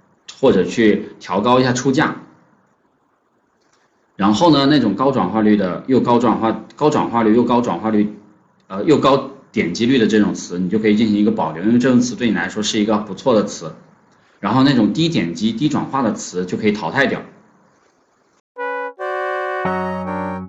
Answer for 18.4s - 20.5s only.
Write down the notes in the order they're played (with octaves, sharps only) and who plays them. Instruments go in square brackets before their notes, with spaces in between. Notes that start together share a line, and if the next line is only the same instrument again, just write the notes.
[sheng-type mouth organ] C#4 [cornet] B4
[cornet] F#4 [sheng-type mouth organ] C5 D5
[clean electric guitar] F#2 F#3 C#4 [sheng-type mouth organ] C#5 D#5 A#5
[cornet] D4 [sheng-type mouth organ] A#4 C#5 G5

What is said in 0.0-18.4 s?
或者去调高一下出价，然后呢，那种高转化率的又高转化、高转化率又高转化率，呃，又高点击率的这种词，你就可以进行一个保留，因为这种词对你来说是一个不错的词。然后那种低点击、低转化的词就可以淘汰掉。